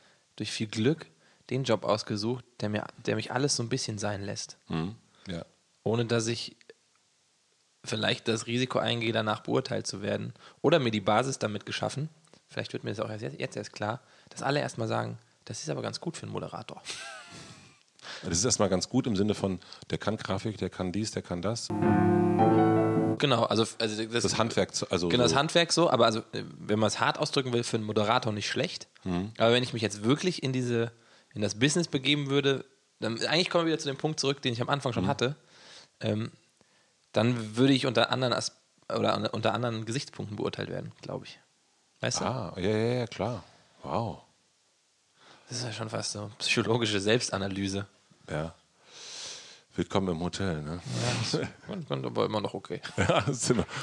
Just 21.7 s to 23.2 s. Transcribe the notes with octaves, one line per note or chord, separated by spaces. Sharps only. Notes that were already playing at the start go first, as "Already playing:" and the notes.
Already playing: G#2 F3
G#2 F3
A2 E3 G5
F#5
E5
A2 E3